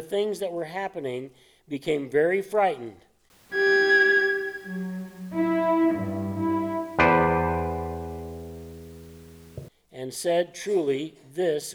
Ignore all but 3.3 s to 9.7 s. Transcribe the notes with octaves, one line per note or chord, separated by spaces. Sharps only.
G4 G#6
F#3
E4
G2
E4
E2 B4 C5 D5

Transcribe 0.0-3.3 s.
things that were happening, became very frightened